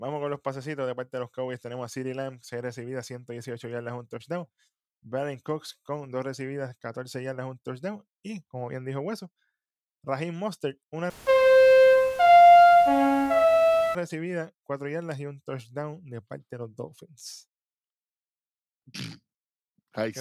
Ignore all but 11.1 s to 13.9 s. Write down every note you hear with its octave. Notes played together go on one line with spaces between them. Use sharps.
C5
F5
C#4
E5